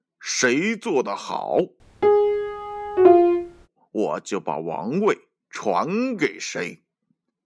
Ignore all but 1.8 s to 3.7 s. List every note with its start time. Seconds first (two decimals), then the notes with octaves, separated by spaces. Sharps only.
2.02 G#4
2.97 F#4
3.05 F4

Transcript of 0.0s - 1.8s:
谁做得好，